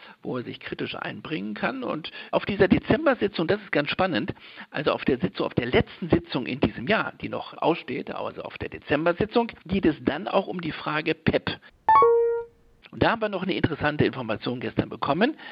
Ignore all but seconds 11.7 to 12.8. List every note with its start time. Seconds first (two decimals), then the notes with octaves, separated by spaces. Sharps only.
11.89 A5
11.95 C#6
12.02 A#4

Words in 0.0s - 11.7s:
wo er sich kritisch einbringen kann. Und auf dieser Dezember-Sitzung, das ist ganz spannend, also auf der Sitzung, auf der letzten Sitzung in diesem Jahr, die noch aussteht, also auf der Dezember-Sitzung, geht es dann auch um die Frage PEP.